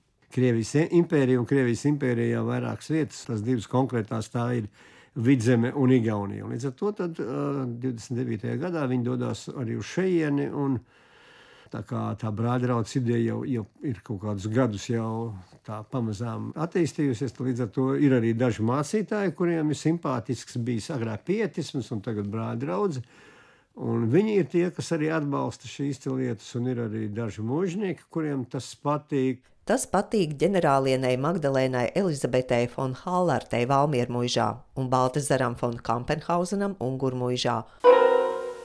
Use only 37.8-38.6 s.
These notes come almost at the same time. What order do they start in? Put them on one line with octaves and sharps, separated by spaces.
B4 C4 F#3 A#4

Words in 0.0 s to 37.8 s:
Krievijas impērija. Un Krievijas impērijā vairākas vietas, tās divas konkrētās, tā ir Vidzeme un Igaunija. Un līdz ar to tad, uh, 29. gadā viņi dodas arī uz šejieni. Tā kā tā brāļraudzes ideja jau, jau ir kaut kādus gadus jau tā pamazām attīstījusies, līdz ar to ir arī daži mācītāji, kuriem ir simpātisks bijis agrāk pietisms un tagad brāļraudze. Un viņi ir tie, kas arī atbalsta šīs lietas, un ir arī daži mūžnieki, kuriem tas patīk. Tas patīk ģenerālienei Magdalēnai Elizabetei von Hallertei Valmiermuižā un Baltasaram von Kampenhausenam Ungurmuižā,